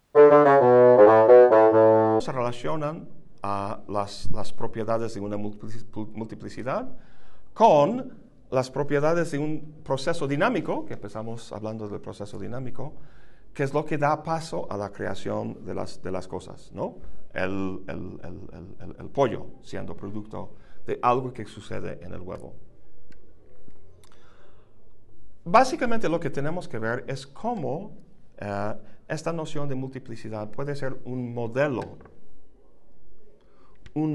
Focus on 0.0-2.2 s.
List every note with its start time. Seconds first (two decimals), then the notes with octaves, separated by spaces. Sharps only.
0.15 D3
0.30 D3
0.45 C#3
0.61 B2
0.97 G#2
1.06 A2
1.28 B2
1.51 A2
1.72 A2